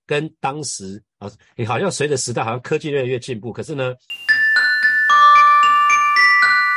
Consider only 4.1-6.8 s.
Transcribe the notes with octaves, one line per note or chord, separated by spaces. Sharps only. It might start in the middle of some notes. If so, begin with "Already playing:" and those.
Already playing: F7
A6
F#6
A6
D6
D7
F7
D7
B6
F#6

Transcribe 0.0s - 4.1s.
跟当时啊，你好像随着时代好像科技越来越进步，可是呢，